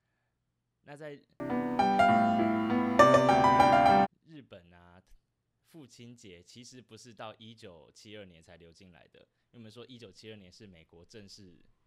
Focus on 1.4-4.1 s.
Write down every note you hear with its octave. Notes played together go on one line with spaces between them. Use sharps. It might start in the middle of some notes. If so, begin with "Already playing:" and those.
Already playing: C3 E3 D4
B3
G3 G5
F5
A2
E4
B3
C3 D5
D5
D2 G5
B5
D4 G5
F5
G3 G5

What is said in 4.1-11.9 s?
日本啊，父亲节其实不是到一九七二年才流进来的。因为我们说一九七二年是美国正式